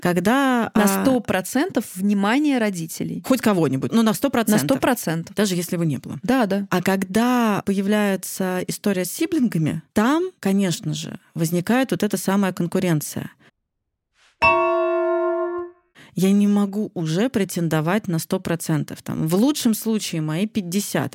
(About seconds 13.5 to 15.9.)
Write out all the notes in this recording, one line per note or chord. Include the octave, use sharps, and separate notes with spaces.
F4 E5 A#5 C#6 E7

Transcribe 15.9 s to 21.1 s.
я не могу уже претендовать на 100%. Там, в лучшем случае мои 50.